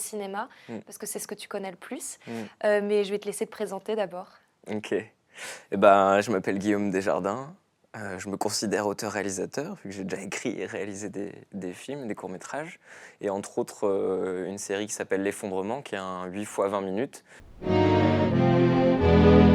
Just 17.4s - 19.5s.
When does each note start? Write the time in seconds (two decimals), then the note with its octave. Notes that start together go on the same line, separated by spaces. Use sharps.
17.64 G2 D3 F#3 A#3 D#4
18.31 C3 F3 A3 C4
18.99 E2 B2 G#3 B3 D4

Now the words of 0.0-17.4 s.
cinéma mm. parce que c'est ce que tu connais le plus. Mm. Euh, mais je vais te laisser te présenter d'abord. Ok. Eh ben, je m'appelle Guillaume Desjardins. Euh, je me considère auteur-réalisateur, vu que j'ai déjà écrit et réalisé des, des films, des courts-métrages, et entre autres une série qui s'appelle L'Effondrement, qui est un 8 x 20 minutes,